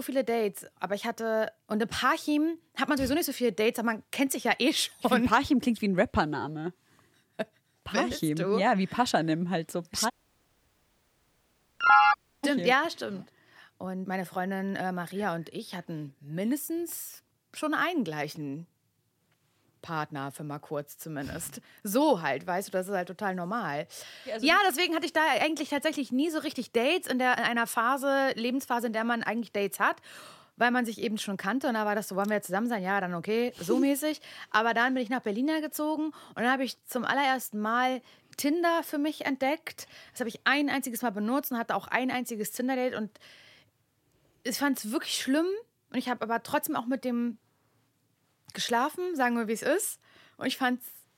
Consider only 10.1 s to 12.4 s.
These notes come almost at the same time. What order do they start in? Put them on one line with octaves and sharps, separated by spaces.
F6 E6 C6 G#5 D6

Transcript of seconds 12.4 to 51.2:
Stimmt, ja, stimmt. Und meine Freundin äh, Maria und ich hatten mindestens schon einen gleichen Partner für mal kurz zumindest. So halt, weißt du, das ist halt total normal. Ja, also- ja, deswegen hatte ich da eigentlich tatsächlich nie so richtig Dates in, der, in einer Phase, Lebensphase, in der man eigentlich Dates hat. Weil man sich eben schon kannte und da war das so, wollen wir zusammen sein? Ja, dann okay, so mäßig. Aber dann bin ich nach Berlin gezogen und dann habe ich zum allerersten Mal Tinder für mich entdeckt. Das habe ich ein einziges Mal benutzt und hatte auch ein einziges Tinder-Date und ich fand es wirklich schlimm und ich habe aber trotzdem auch mit dem geschlafen, sagen wir, wie es ist. Und ich fand's,